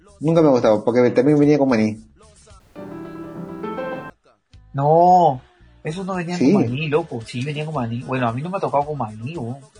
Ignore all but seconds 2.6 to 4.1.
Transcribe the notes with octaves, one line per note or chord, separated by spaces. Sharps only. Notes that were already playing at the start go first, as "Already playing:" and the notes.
E2 B2 G3 D4
E4
E4
E4
D4
F2 C3 G3
E4
A3 A4
C4 C5
D3 C4 C5